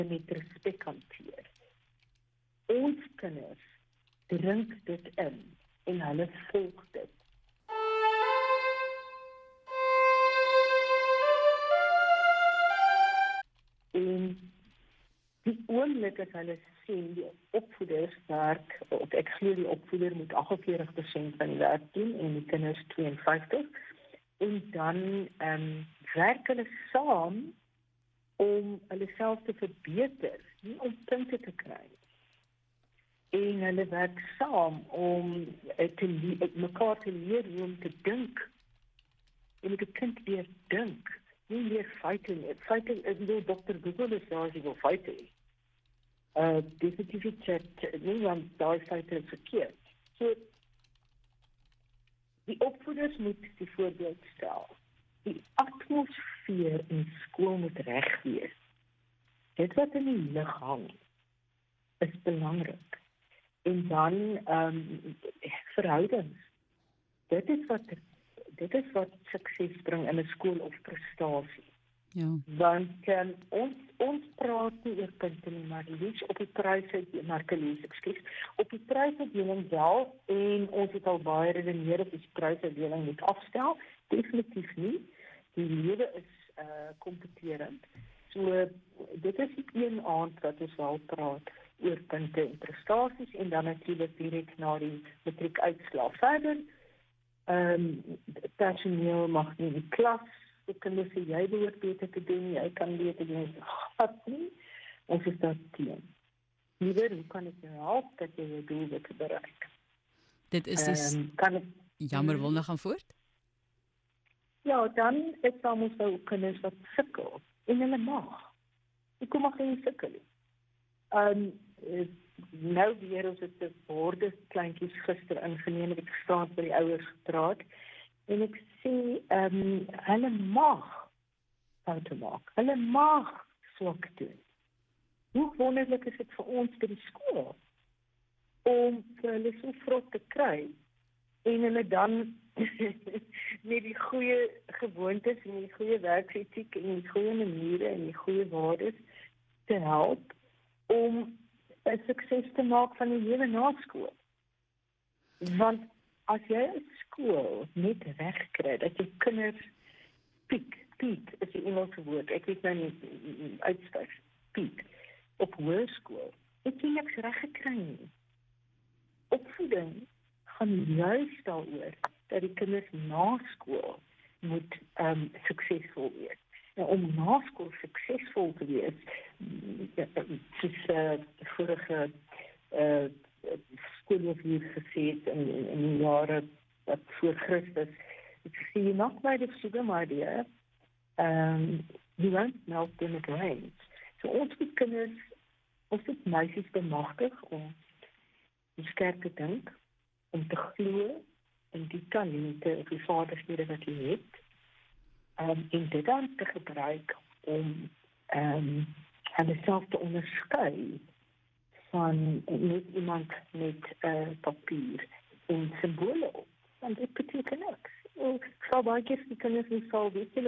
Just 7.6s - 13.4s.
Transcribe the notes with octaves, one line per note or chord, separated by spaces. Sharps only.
A4
C5
C5
D5
F5
G5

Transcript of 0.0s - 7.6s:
met respek hanteer. Ons kinders drink dit in en hulle volg dit.